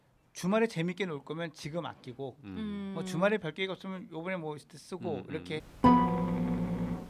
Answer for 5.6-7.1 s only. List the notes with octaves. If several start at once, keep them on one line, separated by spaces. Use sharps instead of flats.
A1 F3 F#3 B3 B5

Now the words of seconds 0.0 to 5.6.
주말에 재밌게 놀 거면 지금 아끼고 음. 음. 뭐 주말에 별 계획 없으면 요번에 뭐 쓰고 음, 이렇게 음.